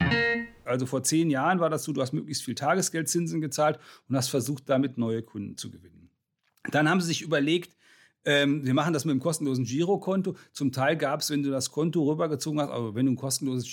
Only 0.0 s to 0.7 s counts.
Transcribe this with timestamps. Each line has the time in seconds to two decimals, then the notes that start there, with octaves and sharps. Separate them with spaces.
0.01 F2
0.06 C#3
0.11 A#3